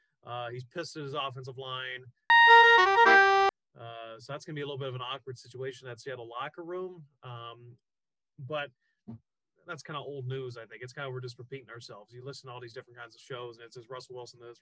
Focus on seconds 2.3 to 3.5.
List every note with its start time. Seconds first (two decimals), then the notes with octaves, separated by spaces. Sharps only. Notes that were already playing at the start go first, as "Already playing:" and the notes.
Already playing: A#5
2.49 A#4
2.63 A#4
2.77 F#4
2.86 G4
2.95 A#4 A#5
3.05 A#3 E4 G4 G5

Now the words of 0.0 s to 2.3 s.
Uh, he's pissed at his offensive line.